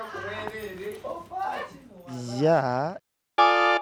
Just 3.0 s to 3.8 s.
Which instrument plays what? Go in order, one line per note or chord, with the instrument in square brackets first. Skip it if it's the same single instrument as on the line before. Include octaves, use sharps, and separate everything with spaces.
[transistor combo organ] F4 A4 D5 [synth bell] G#5 D6 D#6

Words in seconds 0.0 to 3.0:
Ja,